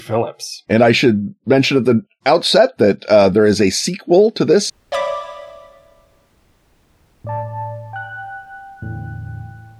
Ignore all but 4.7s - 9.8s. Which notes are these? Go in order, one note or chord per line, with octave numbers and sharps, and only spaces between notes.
C#5 D5 E5 B5 D6
A2 D5 A5
G5 F#6
E2 A2 D3